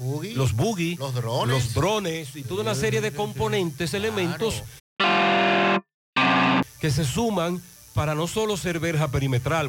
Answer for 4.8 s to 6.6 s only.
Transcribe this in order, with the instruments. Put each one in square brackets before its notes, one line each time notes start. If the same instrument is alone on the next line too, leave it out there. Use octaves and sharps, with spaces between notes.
[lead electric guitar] G3 F4
F#2 C3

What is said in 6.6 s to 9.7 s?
que se suman para no solo ser verja perimetral.